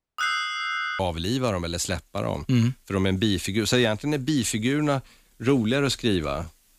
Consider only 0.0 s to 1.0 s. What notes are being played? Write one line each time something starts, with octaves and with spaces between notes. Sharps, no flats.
D#6 E6 F#6 G6 C7